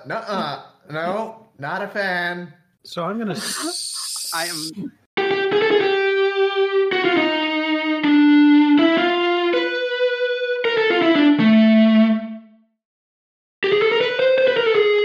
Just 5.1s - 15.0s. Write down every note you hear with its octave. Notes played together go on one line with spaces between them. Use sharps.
G4
G4
G#4
A4
G#4
G4
F#4
F4
D#4
D4
E4
F4
B4
A#4
A4
F4
E4
D4
A3
G4
G#4
A4
A#4
B4
C5
C5
B4
A#4
A4
G#4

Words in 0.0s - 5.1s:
nuh-uh. no, not a fan. So I'm gonna. s- I am